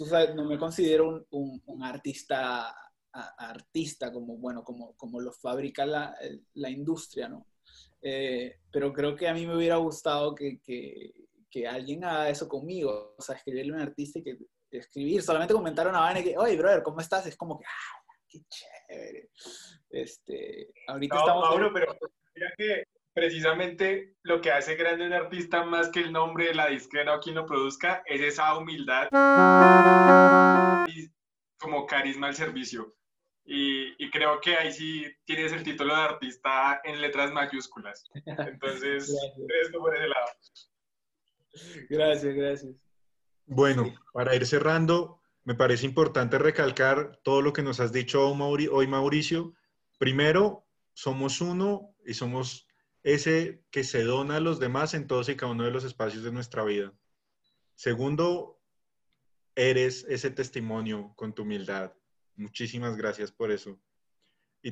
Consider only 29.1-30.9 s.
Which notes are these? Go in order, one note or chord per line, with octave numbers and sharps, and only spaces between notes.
C#4
F#3
F4
F#3
C#4
F#3
F4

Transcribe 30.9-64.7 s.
y como carisma al servicio. Y, y, creo que ahí sí tienes el título de artista en letras mayúsculas. Entonces, esto por ese lado. Gracias, gracias. Bueno, para ir cerrando, me parece importante recalcar todo lo que nos has dicho hoy, Mauricio. Primero, somos uno y somos ese que se dona a los demás en todos y cada uno de los espacios de nuestra vida. Segundo, eres ese testimonio con tu humildad. Muchísimas gracias por eso. Y